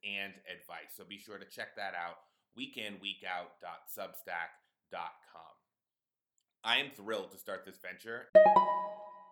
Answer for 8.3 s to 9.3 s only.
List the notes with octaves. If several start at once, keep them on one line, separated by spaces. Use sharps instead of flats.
D#5
G#5
B5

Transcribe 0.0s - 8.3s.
and advice. So be sure to check that out, weekinweekout.substack.com. I am thrilled to start this venture